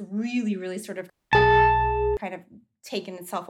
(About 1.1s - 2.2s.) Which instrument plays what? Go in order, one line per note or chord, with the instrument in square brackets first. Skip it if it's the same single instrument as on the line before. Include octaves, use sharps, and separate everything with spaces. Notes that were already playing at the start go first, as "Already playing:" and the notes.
[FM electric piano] B1 G#4 [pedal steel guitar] A5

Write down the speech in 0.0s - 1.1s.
really, really sort of